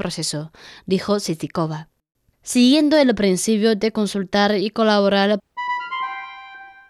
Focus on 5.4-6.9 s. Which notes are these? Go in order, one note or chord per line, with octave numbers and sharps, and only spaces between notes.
B5
B5
F6
C6
G5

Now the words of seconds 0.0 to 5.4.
proceso, dijo Sitikova. Siguiendo el principio de consultar y colaborar